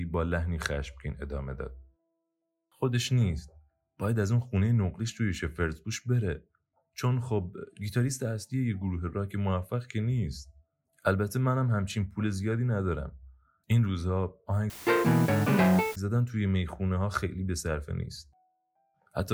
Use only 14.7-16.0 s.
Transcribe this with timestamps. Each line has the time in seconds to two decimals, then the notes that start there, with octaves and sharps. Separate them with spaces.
14.87 F4 A4 A#4 C5
15.05 B2 E3 A#3
15.28 G#2 D3 C#5
15.46 C#3 G3 G#3 B3 D4
15.58 F#2 F#3 C5 E5 G#5
15.79 A4